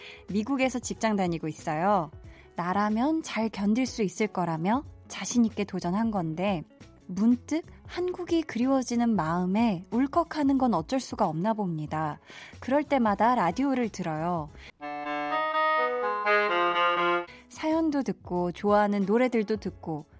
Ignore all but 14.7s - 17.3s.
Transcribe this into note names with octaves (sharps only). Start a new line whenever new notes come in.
D3
D3
D#4
D#4
B3
G#3
G#3
F3
F3
F3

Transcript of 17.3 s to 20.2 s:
사연도 듣고 좋아하는 노래들도 듣고